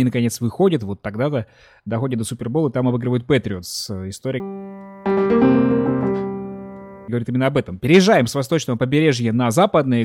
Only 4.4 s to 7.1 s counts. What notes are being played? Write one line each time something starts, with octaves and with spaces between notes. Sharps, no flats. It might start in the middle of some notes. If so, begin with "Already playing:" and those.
Already playing: G3
G3
G3
A#3
C3 C4
A#3
A#3
C3 C4
G3